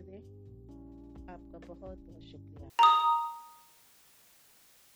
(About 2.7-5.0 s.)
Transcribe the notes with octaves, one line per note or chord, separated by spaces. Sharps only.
A#5 D#6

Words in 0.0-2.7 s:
दें। आपका बहुत बहुत शुक्रिया।